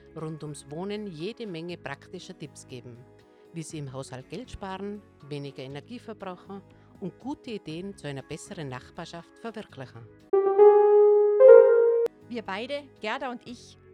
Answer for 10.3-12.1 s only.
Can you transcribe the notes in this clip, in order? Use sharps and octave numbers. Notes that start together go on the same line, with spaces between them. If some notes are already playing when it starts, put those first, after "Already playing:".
G4
G4
G#4
C5
A#4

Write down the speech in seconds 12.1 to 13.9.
Wir beide, Gerda und ich,